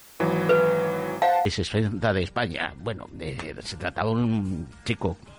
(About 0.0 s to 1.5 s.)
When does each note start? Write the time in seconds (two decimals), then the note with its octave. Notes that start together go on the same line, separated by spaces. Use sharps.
0.20 G#1 E3 F#3
0.49 B4
1.22 C5 F5 F#5 A5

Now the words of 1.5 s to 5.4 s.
y 60 de España. Bueno, se trataba de un chico